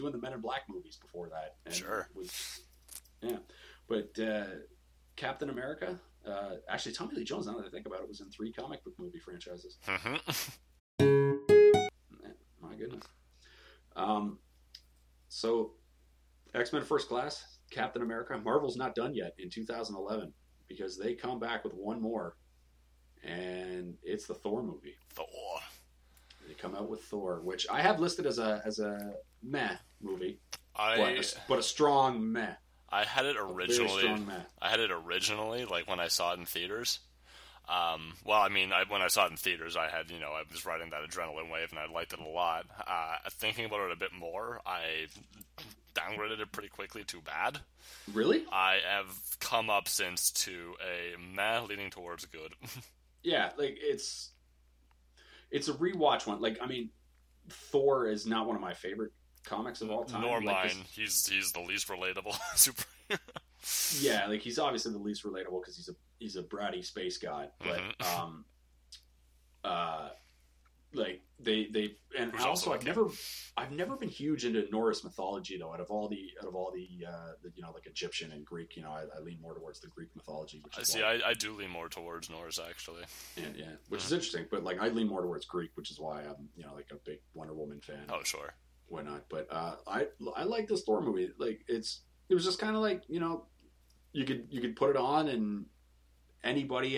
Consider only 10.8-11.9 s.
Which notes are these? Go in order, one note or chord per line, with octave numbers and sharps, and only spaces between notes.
C#3
G#4
F#5